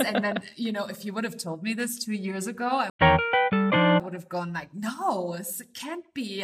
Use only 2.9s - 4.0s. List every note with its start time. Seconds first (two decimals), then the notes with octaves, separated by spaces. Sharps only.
3.01 E2 D#3 A#4 C#5 G5 A#5
3.19 A#4
3.33 B4 G5
3.52 G3 A4
3.72 F3 F#3 D4 D#4 C5 D5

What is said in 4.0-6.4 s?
would have gone like, no, it can't be.